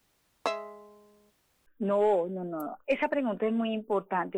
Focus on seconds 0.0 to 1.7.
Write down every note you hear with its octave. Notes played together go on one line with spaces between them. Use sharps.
G#3 E5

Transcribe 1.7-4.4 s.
No, no, no. Esa pregunta es muy importante.